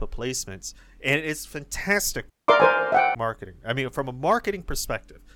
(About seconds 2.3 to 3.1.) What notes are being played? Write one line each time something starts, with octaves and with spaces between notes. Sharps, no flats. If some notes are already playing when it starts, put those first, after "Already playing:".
A#4 D5 E5 C6 D6
A#4 C5 G#5
E5 F#5 G5